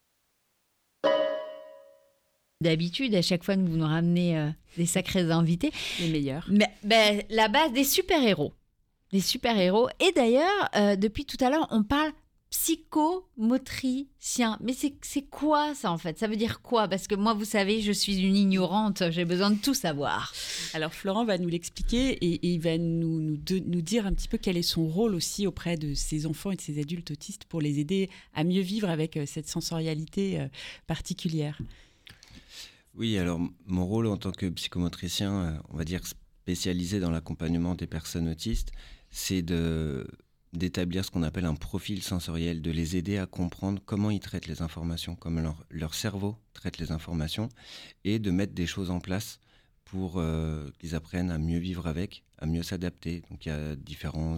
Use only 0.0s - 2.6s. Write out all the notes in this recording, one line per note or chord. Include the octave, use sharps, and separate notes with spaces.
C#5 D#5 B5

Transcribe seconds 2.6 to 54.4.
d'habitude. À chaque fois que vous nous ramenez euh, des sacrés invités. Les meilleurs. Mais ben, la base des super-héros. Des super-héros. Et d'ailleurs, euh, depuis tout à l'heure, on parle psychomotricien. Mais c'est c'est quoi ça en fait? Ça veut dire quoi? Parce que moi, vous savez, je suis une ignorante, j'ai besoin de tout savoir. Alors Florent va nous l'expliquer et, et il va nous, nous, de- nous dire un petit peu quel est son rôle aussi auprès de ces enfants et de ces adultes autistes pour les aider à mieux vivre avec euh, cette sensorialité euh, particulière. Oui, alors mon rôle en tant que psychomotricien, on va dire spécialisé dans l'accompagnement des personnes autistes, c'est d'établir ce qu'on appelle un profil sensoriel, de les aider à comprendre comment ils traitent les informations, comment leur, leur cerveau traite les informations, et de mettre des choses en place pour euh, qu'ils apprennent à mieux vivre avec, à mieux s'adapter. Donc il y a différents